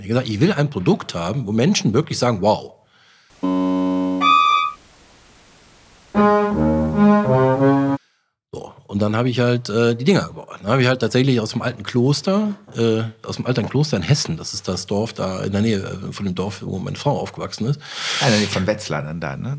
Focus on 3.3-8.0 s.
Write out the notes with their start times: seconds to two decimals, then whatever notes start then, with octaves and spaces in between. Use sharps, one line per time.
3.43 F#2
4.22 D6 D#6
6.15 G#3
6.54 D#2
6.96 G#3
7.29 C3
7.60 C#3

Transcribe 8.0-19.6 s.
so, und dann habe ich halt äh, die Dinger gebaut. Dann habe ich halt tatsächlich aus dem alten Kloster, äh, aus dem alten Kloster in Hessen, das ist das Dorf da in der Nähe äh, von dem Dorf, wo meine Frau aufgewachsen ist. Ah, Nähe von Wetzlar dann da, ne?